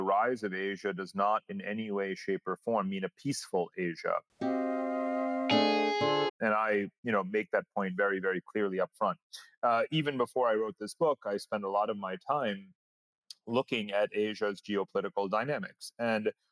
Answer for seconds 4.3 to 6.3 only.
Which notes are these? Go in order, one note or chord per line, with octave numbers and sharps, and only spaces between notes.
C4 F#4 G4 C5 D#5 F5
A3 D4 G#4
D3 F4 A4 C5 C6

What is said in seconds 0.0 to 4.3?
rise of Asia does not in any way, shape, or form mean a peaceful Asia.